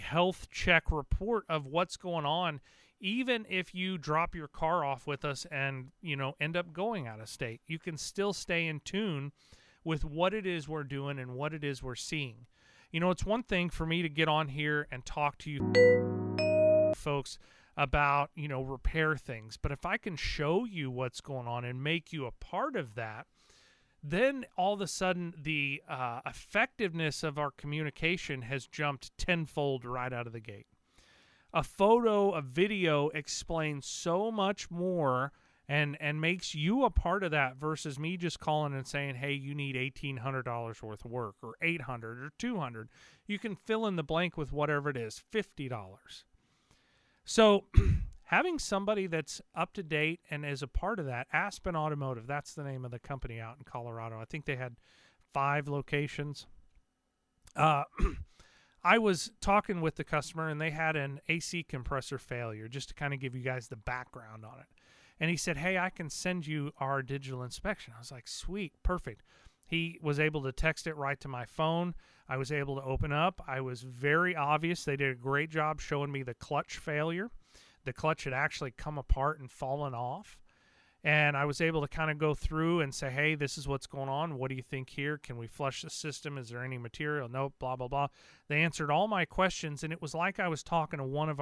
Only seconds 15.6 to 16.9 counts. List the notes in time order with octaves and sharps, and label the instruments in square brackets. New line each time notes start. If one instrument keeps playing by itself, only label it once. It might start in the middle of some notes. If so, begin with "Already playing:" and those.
Already playing: [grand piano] G#2 F#3 B3
[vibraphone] B4
D#5